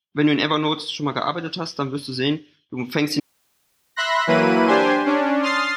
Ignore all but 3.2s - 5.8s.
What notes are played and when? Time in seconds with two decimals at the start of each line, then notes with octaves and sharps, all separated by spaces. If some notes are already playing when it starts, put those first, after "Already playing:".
3.96 E5 B5 C6 F#6 A#6
4.27 E3 F#3 A#3 E4 B4 D#7
4.67 D4 G4 C5 G#5 C6
5.05 C#4 D4
5.42 C6 D#6 F6 A6 C7